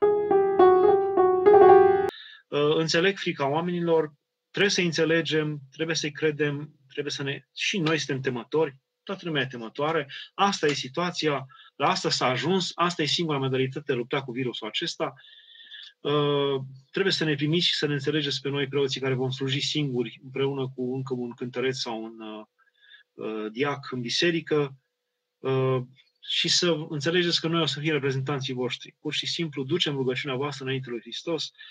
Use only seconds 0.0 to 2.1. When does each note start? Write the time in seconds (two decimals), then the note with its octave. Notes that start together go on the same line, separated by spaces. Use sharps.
0.02 G#4
0.31 G4
0.59 F#4
0.83 G#4
0.88 G4
1.17 F#4
1.46 G#4
1.53 G4
1.61 F#4
1.69 G4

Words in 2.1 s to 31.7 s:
Uh, înțeleg frica oamenilor, trebuie să înțelegem, trebuie să-i credem, trebuie să ne... Și noi suntem temători, toată lumea e temătoare, asta e situația, la asta s-a ajuns, asta e singura modalitate de a lupta cu virusul acesta. Uh, trebuie să ne primiți și să ne înțelegeți pe noi preoții care vom sluji singuri împreună cu încă un cântăreț sau un uh, uh diac în biserică uh, și să înțelegeți că noi o să fim reprezentanții voștri. Pur și simplu ducem rugăciunea voastră înainte lui Hristos,